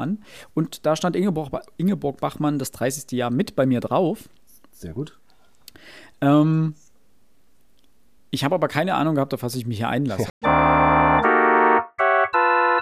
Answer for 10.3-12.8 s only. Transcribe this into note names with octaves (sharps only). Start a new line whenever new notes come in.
D2 D#3 C4 D4 D5 D6
A#3 D#4 F#4 G4 A4 A#4
G4 C#5 E5 F#5
F4 B4 A5 E6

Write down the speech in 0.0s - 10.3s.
an. Und da stand Ingeborg, Ingeborg Bachmann das 30. Jahr mit bei mir drauf. Sehr gut. Ähm, ich habe aber keine Ahnung gehabt, auf was ich mich hier einlasse.